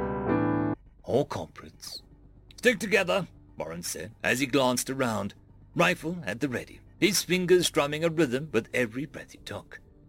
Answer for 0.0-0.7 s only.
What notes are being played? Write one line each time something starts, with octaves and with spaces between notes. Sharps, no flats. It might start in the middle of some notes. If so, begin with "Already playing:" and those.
Already playing: C#2 B2 G3 B3
A2 E3 B3 D4